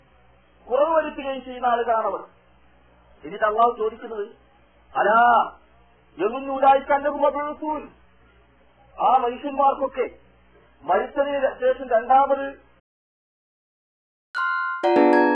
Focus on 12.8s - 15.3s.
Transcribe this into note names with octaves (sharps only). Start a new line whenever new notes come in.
C6 F6 F#6
F4 D5 F#5 A#5
B3 D4 G#4 B4 A5
A#5 G#6